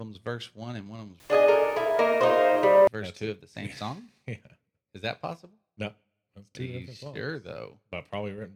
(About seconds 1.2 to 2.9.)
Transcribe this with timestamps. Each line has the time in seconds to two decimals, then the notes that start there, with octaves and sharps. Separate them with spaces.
1.30 D4 G#4 D#5 G#5
1.48 A4 A#4
1.76 E4
1.99 A#3 D#4 A#4
2.21 D#4 F4 G#4 C5
2.63 G3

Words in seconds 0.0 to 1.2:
them's verse one and one of them's